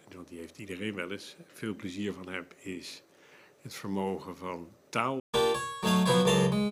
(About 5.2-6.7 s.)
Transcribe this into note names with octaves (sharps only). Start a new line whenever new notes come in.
A#3 D4 F4 G4
C#5
F#3 A3 D#4 C#5 F5
F3 F#3 B3 E4 C5 C#5
C#2 F#2 C#3 A5 A#5 C6
G#3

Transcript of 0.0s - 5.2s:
want die heeft iedereen wel eens, veel plezier van heb, is het vermogen van taal